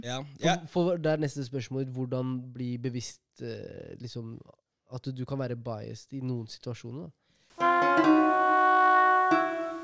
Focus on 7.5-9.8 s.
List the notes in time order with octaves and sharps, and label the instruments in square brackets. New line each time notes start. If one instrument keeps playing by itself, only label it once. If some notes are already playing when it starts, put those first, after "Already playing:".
[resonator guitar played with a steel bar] C4 [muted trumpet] F4
[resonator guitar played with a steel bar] C#4
E4
[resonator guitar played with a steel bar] D#4 [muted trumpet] F#4
[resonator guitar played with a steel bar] E4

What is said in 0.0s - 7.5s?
ja, For, for det er neste spørsmål hvordan bli bevisst eh, liksom at du kan være biased i noen situasjoner. Da.